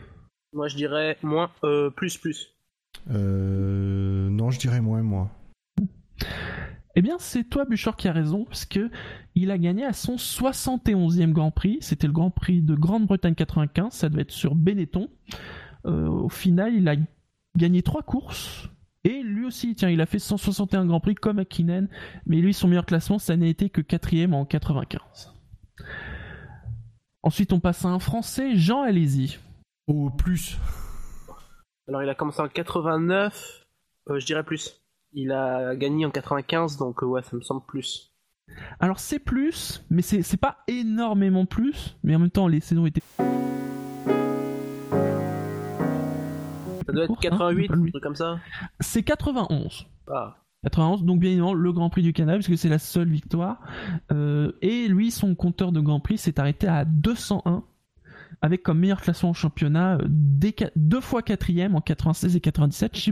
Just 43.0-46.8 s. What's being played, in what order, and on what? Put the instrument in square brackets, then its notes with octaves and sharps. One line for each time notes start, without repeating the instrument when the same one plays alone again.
[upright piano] C#3 B3 F#4
C#3 B3 D#4 G#4
G#2 D#3 F#3 C#4 G#4
F#2 D#3 B3 D#4
F#3